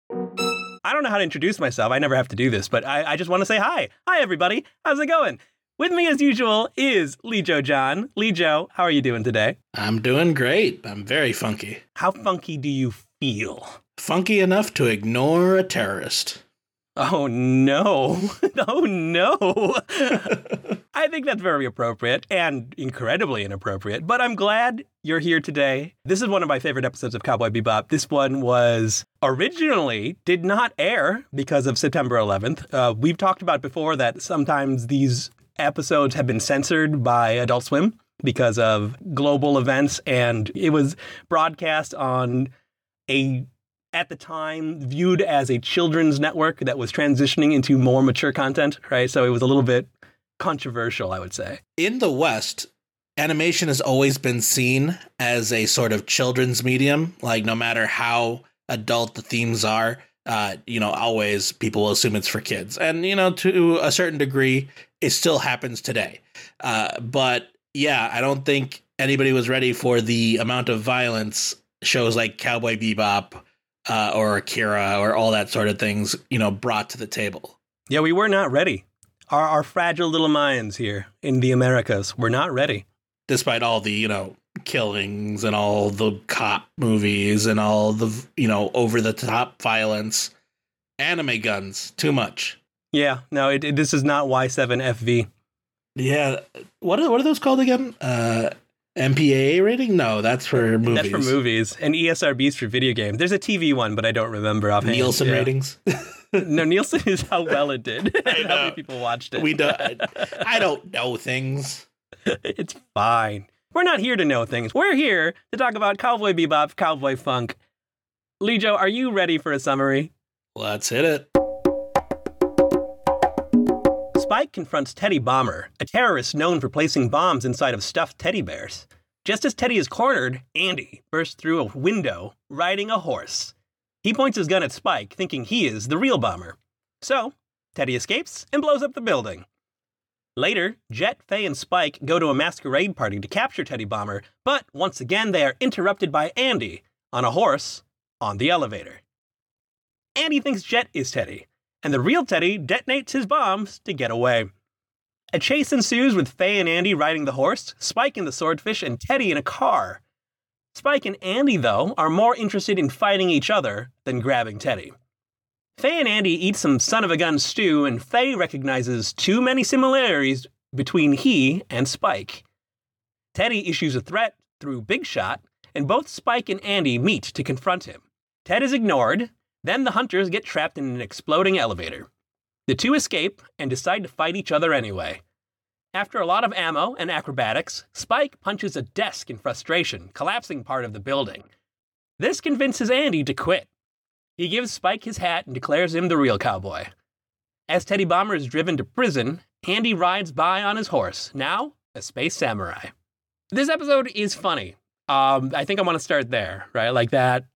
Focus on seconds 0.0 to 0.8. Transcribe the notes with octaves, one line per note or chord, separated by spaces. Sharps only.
F#3 B3 F#4 A#4
F#3 B3 F#4 A#4 E6